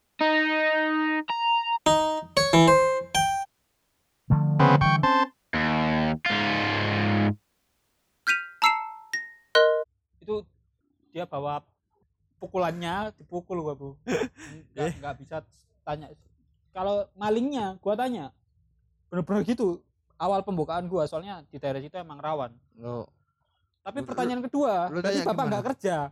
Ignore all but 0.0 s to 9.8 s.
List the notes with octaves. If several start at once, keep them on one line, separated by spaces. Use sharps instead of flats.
D#4
A#5
D#4
C#5
E3
C5
G5
D3 F3 A3
C#3 B3 C4
D3 E3 G3 G5 C#6
C4 C#4 C5 A5
D#2
G#2 F4
F6 G6 B6 D#7 F7
A5 A#5 E6 C7 C#7 E7
A#6
A#4 D#5 C6 F#6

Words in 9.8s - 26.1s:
Itu dia bawa pukulannya dipukul gua bu. Nggak Eh. nggak bisa tanya. Kalau malingnya gua tanya bener-bener gitu awal pembukaan gua soalnya di daerah situ emang rawan. Oh tapi pertanyaan kedua lu berarti bapak nggak kerja?